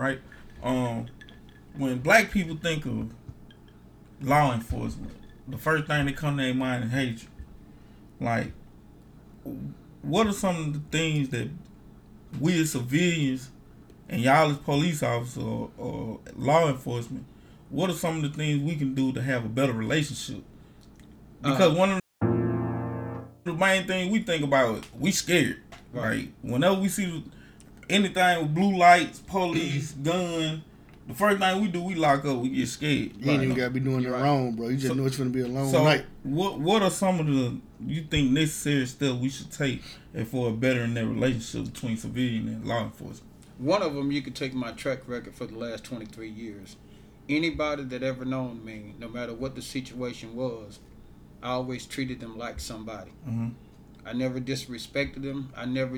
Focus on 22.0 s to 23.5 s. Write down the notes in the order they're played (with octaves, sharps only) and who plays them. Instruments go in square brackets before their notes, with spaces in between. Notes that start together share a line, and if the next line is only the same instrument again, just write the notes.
[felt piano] A#1 F2 A#2 E3 F3 A3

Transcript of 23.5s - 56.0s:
the main things we think about is we scared. Right. Right. Whenever we see anything with blue lights, police, gun, the first thing we do, we lock up. We get scared. You ain't even gotta be doing it right. wrong, bro. You just So- know it's gonna be a long So, night. what what are some of the you think necessary steps we should take and for a better in that relationship between civilian and law enforcement? one of them, you could take my track record for the last 23 years. Anybody that ever known me, no matter what the situation was, I always treated them like somebody. Mhm. I never disrespected them. I never